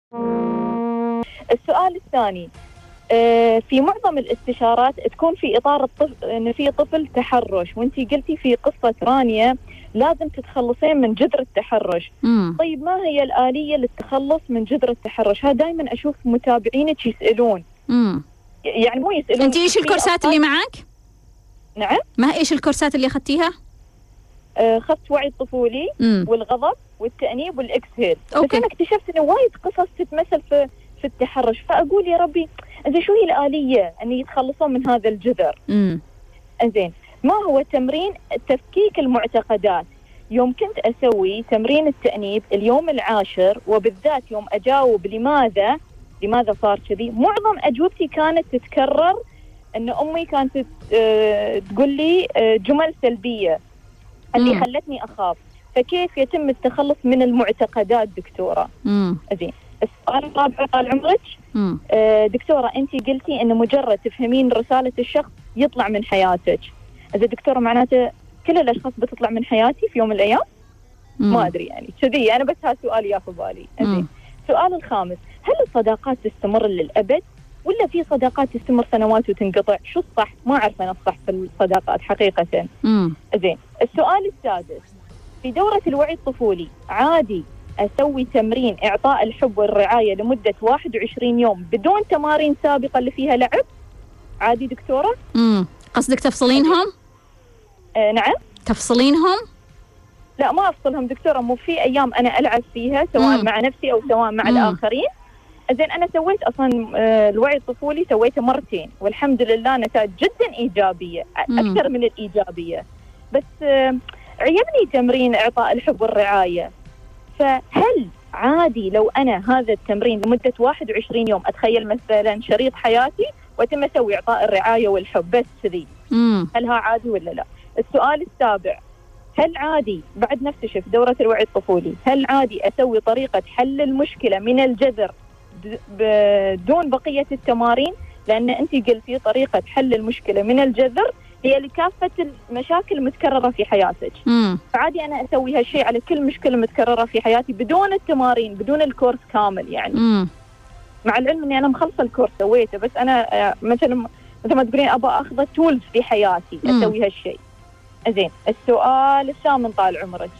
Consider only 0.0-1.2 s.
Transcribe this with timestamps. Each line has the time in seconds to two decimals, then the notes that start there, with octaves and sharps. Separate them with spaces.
0.14 A#2 F3 G#3 A#3